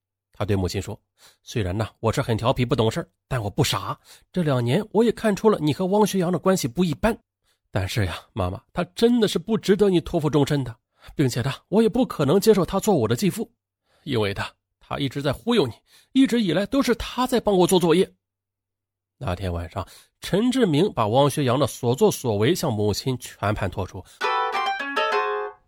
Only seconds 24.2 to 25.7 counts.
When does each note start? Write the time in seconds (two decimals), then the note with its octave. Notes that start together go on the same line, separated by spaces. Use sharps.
24.21 F#4 G4 A4 B4
24.53 F#4 G4 A5 C6
24.66 G5
24.79 C#4
24.96 A4 C#5 D#5
25.12 F#4 G#4 C5 A5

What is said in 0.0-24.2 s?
他对母亲说：“虽然呢我是很调皮不懂事但我不傻。这两年我也看出了你和汪学阳的关系不一般。但是呀，妈妈，他真的是不值得你托付终身的，并且呢，我也不可能接受他做我的继父，因为他他一直在忽悠你，一直以来都是他在帮我做作业。”那天晚上，陈志明把汪学阳的所作所为向母亲全盘托出。